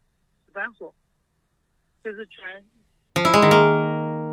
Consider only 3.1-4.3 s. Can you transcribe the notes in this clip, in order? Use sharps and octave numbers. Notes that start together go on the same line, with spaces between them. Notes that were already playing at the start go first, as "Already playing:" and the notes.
F3
E4
G#3
D#3
A#3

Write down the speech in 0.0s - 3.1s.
斯坦福。就是全